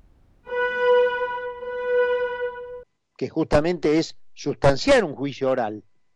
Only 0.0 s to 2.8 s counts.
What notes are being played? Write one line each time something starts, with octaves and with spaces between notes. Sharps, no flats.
B4
B4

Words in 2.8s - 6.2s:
que justamente es sustanciar un juicio oral.